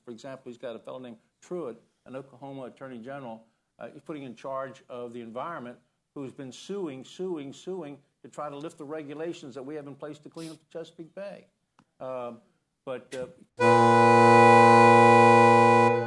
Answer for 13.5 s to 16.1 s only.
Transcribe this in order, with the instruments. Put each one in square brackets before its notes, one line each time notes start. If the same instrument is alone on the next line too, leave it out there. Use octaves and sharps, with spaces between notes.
[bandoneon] A#2 B4